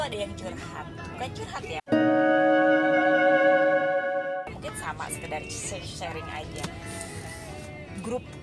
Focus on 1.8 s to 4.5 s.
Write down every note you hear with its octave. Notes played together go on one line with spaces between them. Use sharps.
D#4 C#5 F#5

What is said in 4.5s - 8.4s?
mungkin sama sekedar sharing aja. Grup